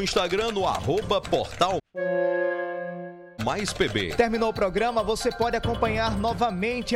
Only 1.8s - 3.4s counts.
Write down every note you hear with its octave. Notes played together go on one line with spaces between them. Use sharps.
F3 C#5